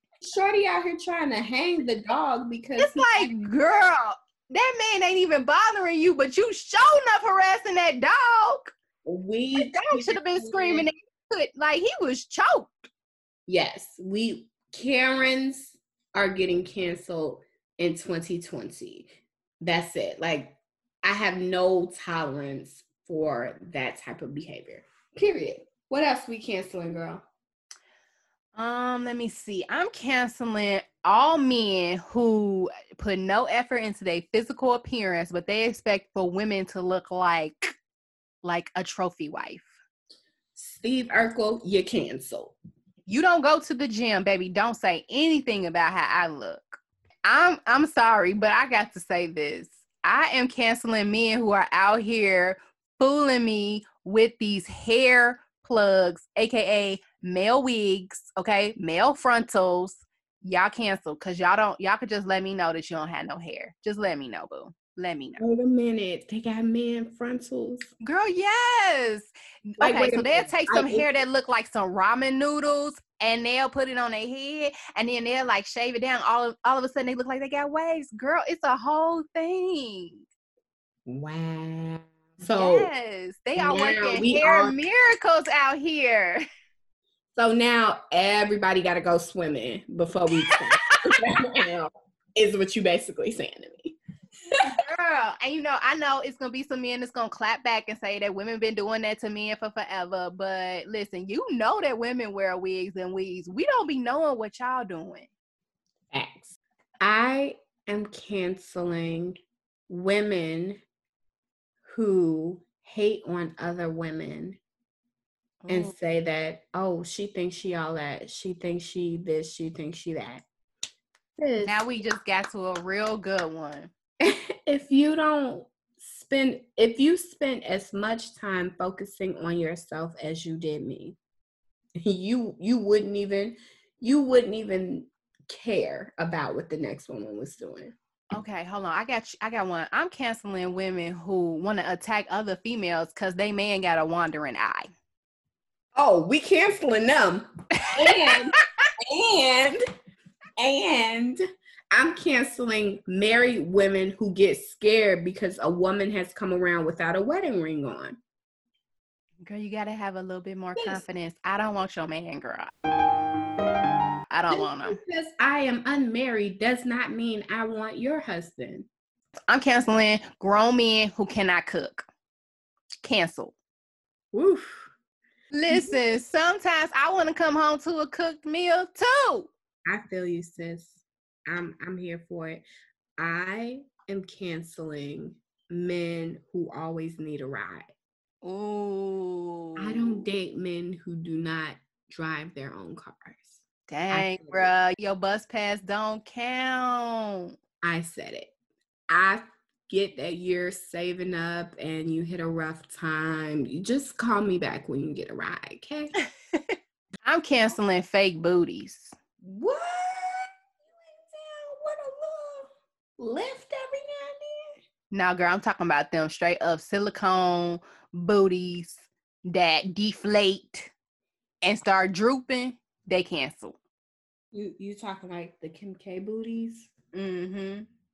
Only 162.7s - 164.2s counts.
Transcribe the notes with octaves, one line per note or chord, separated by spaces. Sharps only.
D#3 G5
G#5
G5
G#2
G#2
G3 D#5
F5
G5
D3 G#5
A#5